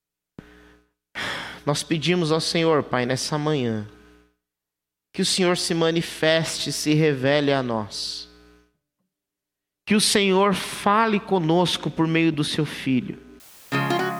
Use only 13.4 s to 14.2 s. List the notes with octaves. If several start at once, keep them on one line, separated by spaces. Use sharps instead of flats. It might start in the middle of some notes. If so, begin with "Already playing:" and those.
C#3 F3 G#3
F4
F#4